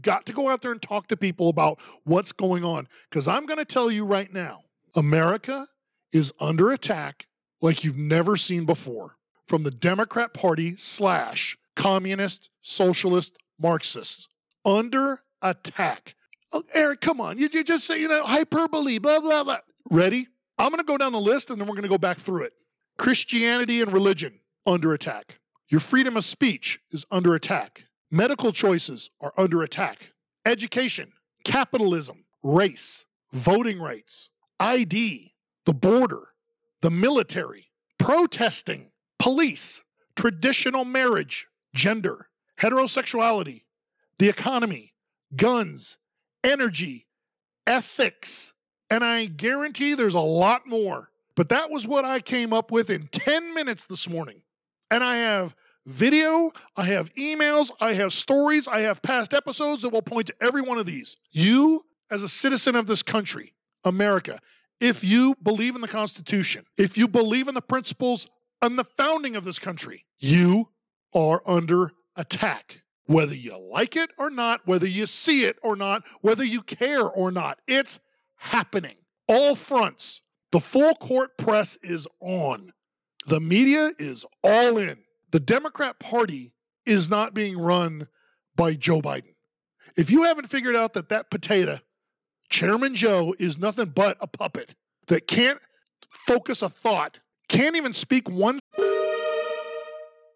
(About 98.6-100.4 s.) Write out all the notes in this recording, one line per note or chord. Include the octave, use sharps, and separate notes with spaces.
G4 A4 A#4 D#5